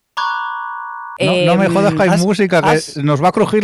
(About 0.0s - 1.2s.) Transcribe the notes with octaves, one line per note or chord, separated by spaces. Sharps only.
A#5 B5 C#6 D6 F#6 G#6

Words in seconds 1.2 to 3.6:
No, eh, no me jodas que hay has- música, que has- nos va a crujir